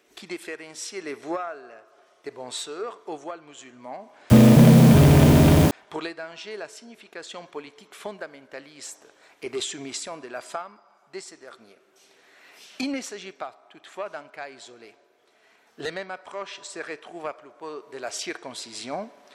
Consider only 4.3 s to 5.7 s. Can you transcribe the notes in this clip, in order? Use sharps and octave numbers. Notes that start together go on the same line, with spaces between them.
B2 A3 B3
C3 E3 A3 A#3
F#1 D#2 C#3